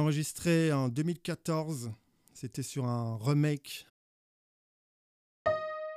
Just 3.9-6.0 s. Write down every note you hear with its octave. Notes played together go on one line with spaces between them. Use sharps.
D#5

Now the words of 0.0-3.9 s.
enregistré en 2014. C'était sur un remake.